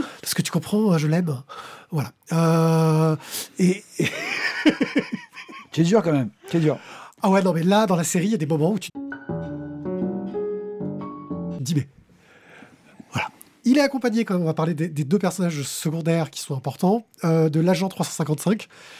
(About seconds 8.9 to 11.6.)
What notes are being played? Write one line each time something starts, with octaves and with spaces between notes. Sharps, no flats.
C#4
F#6
E2
D3
F#3
C2
G#4
G1
C#6
F1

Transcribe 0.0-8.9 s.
Parce que tu comprends, hein, je l'aime. Voilà. Et, et- C'est dur quand même. C'est dur. Ah ouais, non, mais là, dans la série, il y a des moments où tu